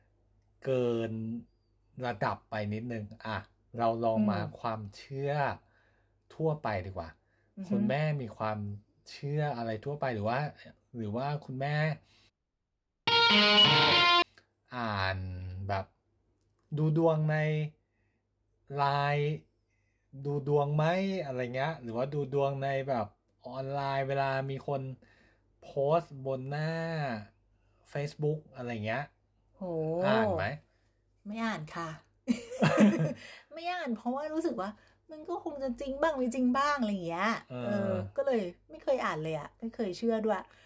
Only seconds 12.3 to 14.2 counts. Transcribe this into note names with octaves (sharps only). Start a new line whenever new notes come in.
A#4
G#3
D3 A#4
F4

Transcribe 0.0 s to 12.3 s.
เกินระดับไปนิดนึง อะเราลองมาความเชื่อทั่วไปดีกว่าอือฮึคุณแม่มีความเชื่ออะไรทั่วไปหรือว่าหรือว่าคุณแม่